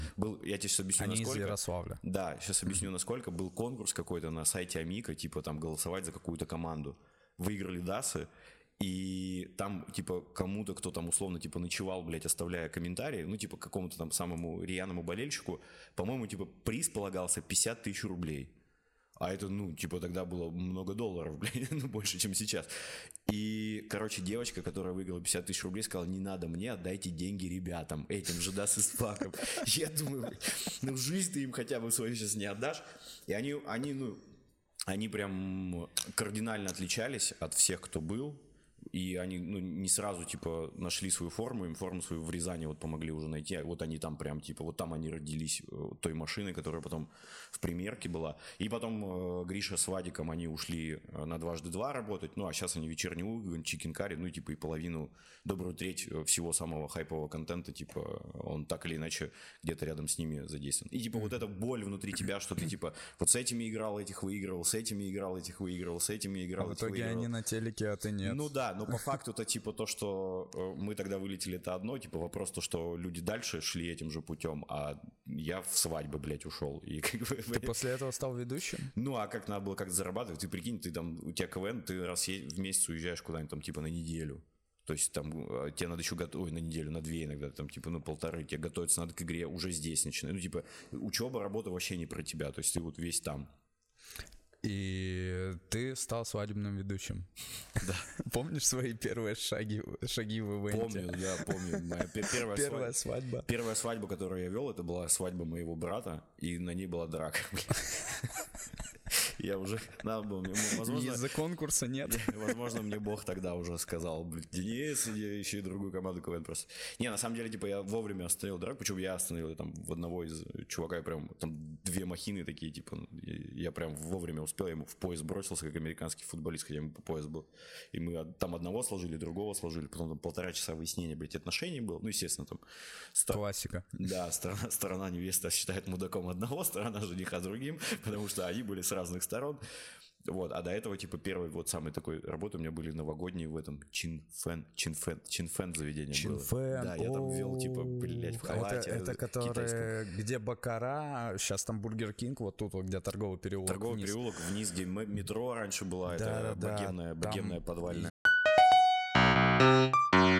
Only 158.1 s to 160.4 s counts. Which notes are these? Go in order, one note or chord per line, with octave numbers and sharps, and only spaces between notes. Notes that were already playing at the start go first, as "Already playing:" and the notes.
F#6
D#5
F#5
F#5
B1
B1
C3
D6
F#2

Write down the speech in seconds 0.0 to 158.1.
был, я тебе сейчас объясню, они насколько... из Ярославля. Да, сейчас объясню, насколько. Был конкурс какой-то на сайте Амика, типа, там, голосовать за какую-то команду. Выиграли Дасы, и там, типа, кому-то, кто там условно, типа, ночевал, блядь, оставляя комментарии, ну, типа, какому-то там самому рьяному болельщику, по-моему, типа, приз полагался 50 тысяч рублей. А это, ну, типа, тогда было много долларов, блядь, ну, больше, чем сейчас. И, короче, девочка, которая выиграла 50 тысяч рублей, сказала, не надо мне, отдайте деньги ребятам, этим же, да, с испаком. Я думаю, ну, жизнь ты им хотя бы свою сейчас не отдашь. И они, они, ну, они прям кардинально отличались от всех, кто был и они ну, не сразу, типа, нашли свою форму, им форму свою в Рязани вот помогли уже найти, вот они там прям, типа, вот там они родились э, той машиной, которая потом в примерке была, и потом э, Гриша с Вадиком, они ушли э, на дважды два работать, ну, а сейчас они вечерний угон, чикенкари, ну, типа, и половину, добрую треть э, всего самого хайпового контента, типа, он так или иначе где-то рядом с ними задействован. И, типа, вот эта боль внутри тебя, что ты, типа, вот с этими играл, этих выигрывал, с этими играл, этих выигрывал, с этими играл, а в итоге они на телеке, а ты нет. Ну да, но по факту это типа то, что э, мы тогда вылетели, это одно, типа вопрос то, что люди дальше шли этим же путем, а я в свадьбы, блядь, ушел. И как бы, ты после этого стал ведущим? Ну, а как надо было как-то зарабатывать? Ты прикинь, ты там, у тебя КВН, ты раз в месяц уезжаешь куда-нибудь там типа на неделю. То есть там э, тебе надо еще готовить, на неделю, на две иногда, там типа, ну, полторы, тебе готовиться надо к игре уже здесь начинать. Ну, типа, учеба, работа вообще не про тебя, то есть ты вот весь там. И ты стал свадебным ведущим. Да. Помнишь свои первые шаги, шаги в ивенте? Помню, да, помню. Моя первая, первая свадьба. Первая свадьба, которую я вел, это была свадьба моего брата, и на ней была драка. Я уже, надо было мне, возможно... Из-за конкурса нет. Возможно, мне Бог тогда уже сказал, Денис, иди ищи другую команду КВН просто. Не, на самом деле, типа, я вовремя остановил драку, почему я остановил там в одного из чувака, я прям там две махины такие, типа, ну, я прям вовремя успел, я ему в пояс бросился, как американский футболист, хотя ему по пояс был. И мы там одного сложили, другого сложили, потом там полтора часа выяснения, блядь, отношений было. Ну, естественно, там... Классика. Да, сторона, сторона невеста считает мудаком одного, сторона жениха другим, потому что они были с разных сторон. Вот, а до этого, типа, первый вот самый такой работы у меня были новогодние в этом Чин Фэн, Чин Фэн, Чин Фэн заведение Чин было. Да, я там вел, типа, блядь, в халате. Это, это которые, где Бакара, сейчас там Бургер Кинг, вот тут вот, где торговый переулок Торговый вниз. переулок вниз, где метро раньше была, это Да-да-да, богемная, там богемная подвальная.